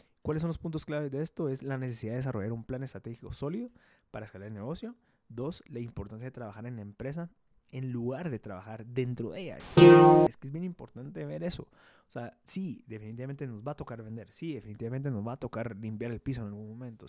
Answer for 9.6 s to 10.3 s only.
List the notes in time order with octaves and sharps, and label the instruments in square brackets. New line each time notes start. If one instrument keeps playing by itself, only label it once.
[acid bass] D#3 [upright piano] F3